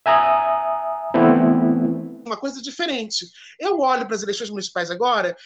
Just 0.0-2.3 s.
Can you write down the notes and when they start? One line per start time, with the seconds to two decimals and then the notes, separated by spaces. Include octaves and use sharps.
0.06 E5 G#5 A#5 D#6
1.14 E3 A3 B3 C4 E4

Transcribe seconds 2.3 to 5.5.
uma coisa diferente. Eu olho para as eleições municipais agora